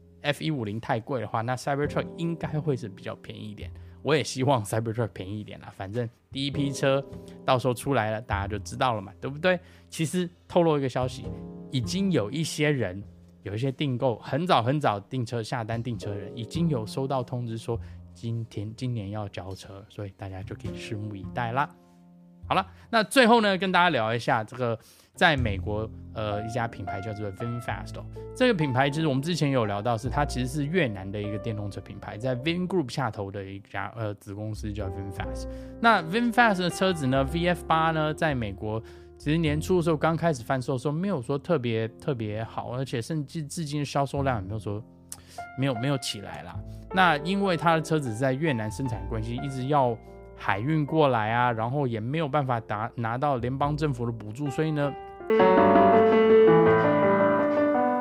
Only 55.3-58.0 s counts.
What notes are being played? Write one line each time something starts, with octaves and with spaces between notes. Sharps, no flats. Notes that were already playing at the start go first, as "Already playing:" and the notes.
Already playing: A3
F#3
G2
G2
A3
A3
A3
E3
A2
D4
G3
D4
D4
D4
B3